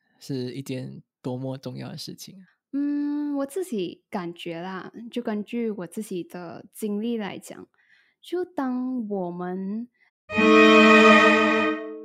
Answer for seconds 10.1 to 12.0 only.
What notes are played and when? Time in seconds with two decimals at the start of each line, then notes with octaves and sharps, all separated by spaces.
10.33 A3 D#4 D#5